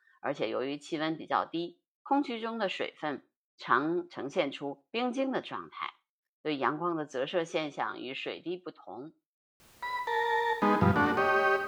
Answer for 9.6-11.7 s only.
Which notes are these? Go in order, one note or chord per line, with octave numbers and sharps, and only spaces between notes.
B5
A#4 A5
G#3 B3 D#4
G2 B2 F3
A3 D4 F#4
G4 C#5 D#5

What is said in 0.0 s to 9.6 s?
而且由于气温比较低，空气中的水分常呈现出冰晶的状态。对阳光的折射现象与水滴不同，